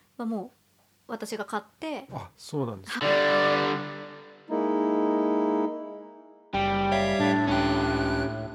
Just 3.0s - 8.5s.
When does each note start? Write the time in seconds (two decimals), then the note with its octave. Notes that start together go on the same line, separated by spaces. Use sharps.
3.02 D3 G3 D5
4.50 G#3 A#3 D#4 E4
6.54 F#1 G3 G5
6.92 C#5 E5 F5
7.20 A2 D4
7.47 C#2 C#4 D4 G4 F#6